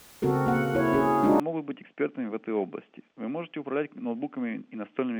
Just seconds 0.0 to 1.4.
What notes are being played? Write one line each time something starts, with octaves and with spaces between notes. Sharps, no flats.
C#3 C4 F#4 A4 A#4
A#3 F#5
E4 C#5
C#4 G#4
G#3 D4 D#4 F4 F#4